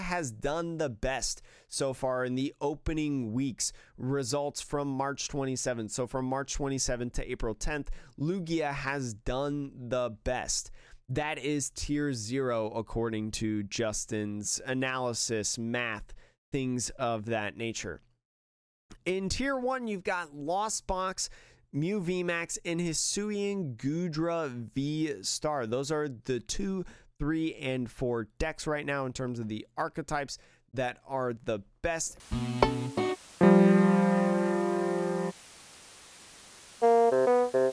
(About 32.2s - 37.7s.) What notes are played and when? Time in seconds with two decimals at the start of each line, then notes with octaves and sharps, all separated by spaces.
32.32 B2 A#3
32.62 C#4 A4
32.97 D4 D#4 F#4
33.41 F3 G3
36.82 A#3
37.12 C3
37.27 B3
37.54 C3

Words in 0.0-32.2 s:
has done the best so far in the opening weeks. Results from March 27th. So from March 27th to April 10th, Lugia has done the best. That is tier zero, according to Justin's analysis, math things of that nature. In tier one, you've got Lost Box, Mew VMAX, and Hisuian Goodra V Star. Those are the two, three, and four decks right now in terms of the archetypes that are the best.